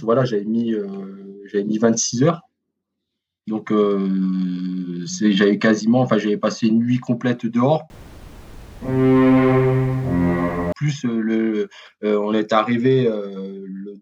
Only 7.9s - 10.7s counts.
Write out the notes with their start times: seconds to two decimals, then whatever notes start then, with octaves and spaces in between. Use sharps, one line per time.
8.87 C3
10.07 F2